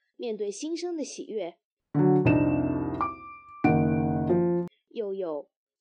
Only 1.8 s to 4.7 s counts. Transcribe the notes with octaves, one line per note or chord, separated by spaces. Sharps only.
D3 F#3
C2 F2 D4 D#4 E7
D6
F#1 D#3 F#5 D7
F3